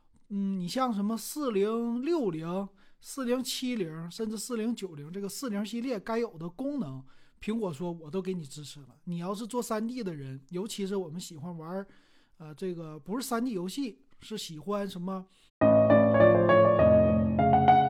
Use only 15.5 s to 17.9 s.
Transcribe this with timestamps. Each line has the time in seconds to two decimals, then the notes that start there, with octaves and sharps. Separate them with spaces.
15.61 A1 D#5
15.90 A1 D5
16.14 C#5
16.20 F3 D5
16.35 C5
16.49 A2 C#5
16.65 D5
16.79 F1 D#5
17.09 F1
17.39 C#3 F5
17.53 F#5
17.68 F#5